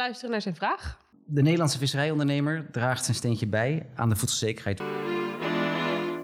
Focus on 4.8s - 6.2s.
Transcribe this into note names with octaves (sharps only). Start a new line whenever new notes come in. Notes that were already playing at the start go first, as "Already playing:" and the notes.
Already playing: D3 G3 A#3 F#4
F4
E3 G#3 B3 D4 F4
F4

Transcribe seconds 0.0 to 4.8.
luisteren naar zijn vraag. De Nederlandse visserijondernemer draagt zijn steentje bij aan de voedselzekerheid